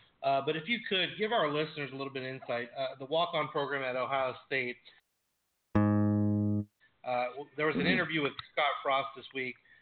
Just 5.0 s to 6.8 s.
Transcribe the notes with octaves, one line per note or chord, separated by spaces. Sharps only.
G#2